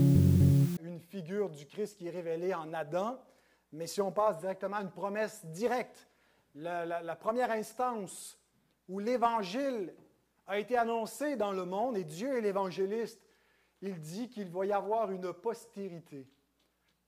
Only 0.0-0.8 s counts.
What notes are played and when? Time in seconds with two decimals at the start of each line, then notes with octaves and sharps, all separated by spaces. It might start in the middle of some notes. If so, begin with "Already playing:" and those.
Already playing: C#3 F3
0.15 F#2
0.40 C#3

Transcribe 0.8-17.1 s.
une figure du Christ qui est révélée en Adam, mais si on passe directement à une promesse directe, la, première instance où l'Évangile a été annoncé dans le monde, et Dieu est l'évangéliste, il dit qu'il va y avoir une postérité,